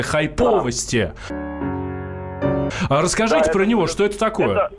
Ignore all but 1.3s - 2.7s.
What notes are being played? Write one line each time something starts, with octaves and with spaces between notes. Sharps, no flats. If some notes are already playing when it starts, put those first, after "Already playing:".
Already playing: D2 D3 F#3 C#5
F#2 C#3 F#3
C#2 C#3 F#3 D5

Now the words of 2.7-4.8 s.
Да. Расскажите да, про это, него, что это такое?